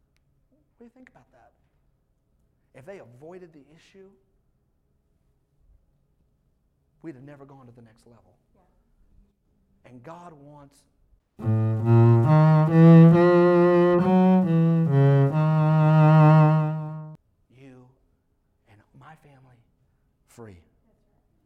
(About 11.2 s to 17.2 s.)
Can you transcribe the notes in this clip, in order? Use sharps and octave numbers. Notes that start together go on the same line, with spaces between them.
A2
A#2
D#3
E3
F3
F#3
E3
C#3
D#3